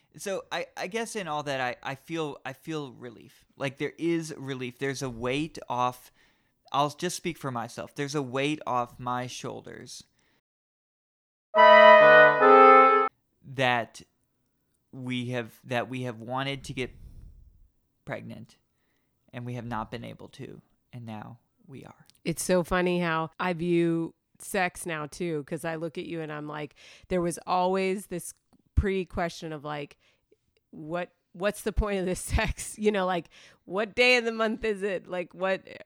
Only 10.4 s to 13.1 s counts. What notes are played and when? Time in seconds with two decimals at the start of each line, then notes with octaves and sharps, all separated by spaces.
11.57 A3 D#5 B5
12.00 D3 B4
12.41 C4 G#4 A4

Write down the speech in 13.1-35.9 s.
that we have that we have wanted to get pregnant and we have not been able to and now we are. It's so funny how I view sex now too, because I look at you and I'm like, there was always this pre question of like, what what's the point of this sex? You know, like what day of the month is it? Like what